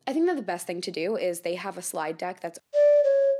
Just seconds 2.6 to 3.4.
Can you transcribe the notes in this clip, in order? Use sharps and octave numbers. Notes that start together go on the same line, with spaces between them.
D5
C#5